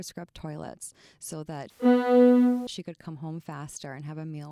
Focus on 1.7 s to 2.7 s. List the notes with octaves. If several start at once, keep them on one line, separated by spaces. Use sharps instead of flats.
B3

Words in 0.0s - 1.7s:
scrub toilets so that